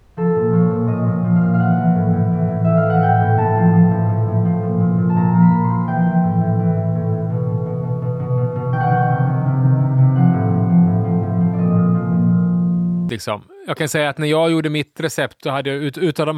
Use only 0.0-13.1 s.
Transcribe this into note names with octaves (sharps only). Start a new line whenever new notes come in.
F3 A4
A#2
F3 C#5
A#2
A#2 D#5
A#2
F3
F5
A#2
F5
E3 F#5
E3
A2
A2
E3
A2
E3 E5
F5
E3
F#5
A2 G5
A2
A2 A5
F3
F3
A2
A2
A2
F3
A#2
A#2
A#2
A5
A#2 A#5
F3
B5
A#2
C6
F3
E3 G5
E3
A2
A2
E3
A2
A2
A2
B2
B2
B2
B2
B2
B2
B2
B2
D#3 G5
F#5
D#3 G5
C3
D#3
C3
D#3
C3
C3
F3 F#5
A2
A2
F3
A2
F3
A2
F3
D5
A#2 D#5
A#2
F3
A#2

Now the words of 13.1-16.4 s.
Liksom. Jag kan säga att när jag gjorde mitt recept, då hade jag ut, utav de